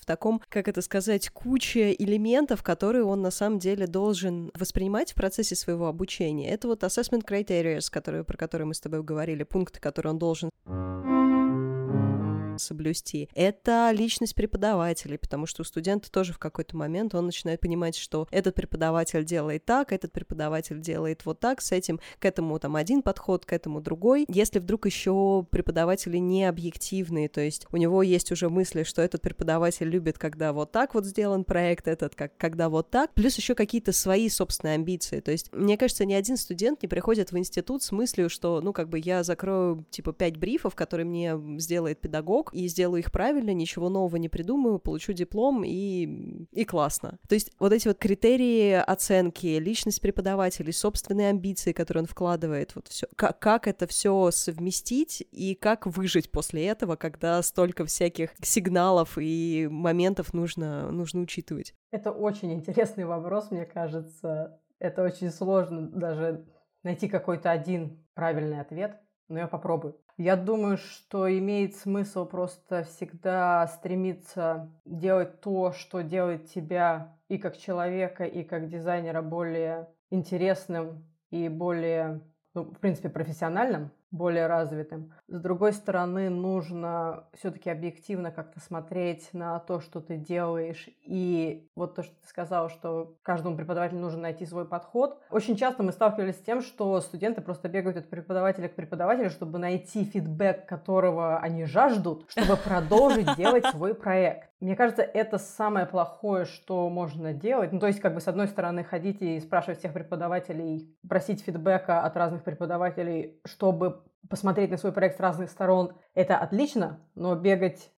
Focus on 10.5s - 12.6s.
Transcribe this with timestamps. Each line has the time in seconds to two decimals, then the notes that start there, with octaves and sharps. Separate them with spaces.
10.68 F#2
11.05 C4 E4
11.48 C3
11.86 G#2 C#3
12.20 D#3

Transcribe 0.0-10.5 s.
в таком, как это сказать, куче элементов, которые он на самом деле должен воспринимать в процессе своего обучения. Это вот assessment criteria, которые, про которые мы с тобой говорили, пункты, которые он должен